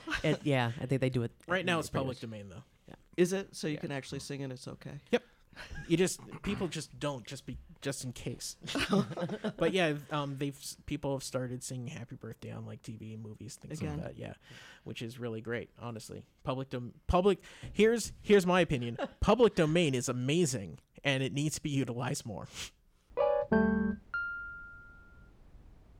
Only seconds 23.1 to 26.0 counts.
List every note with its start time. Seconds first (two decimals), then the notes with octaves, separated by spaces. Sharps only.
23.17 B4 C#5 D5 G#5
23.51 D#2 G3 A3 G6
24.14 F6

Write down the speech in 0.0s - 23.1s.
going- it- yeah, I think they do it right now it's public domain though. Yeah. Is it? So you Yeah. can actually sing it. It's okay. Yep. You just people just don't just be just in case. but yeah, um, they've people have started singing "Happy Birthday" on like TV, movies, things Again. like that. Yeah, which is really great. Honestly, public dom- public. Here's here's my opinion. Public domain is amazing, and it needs to be utilized more.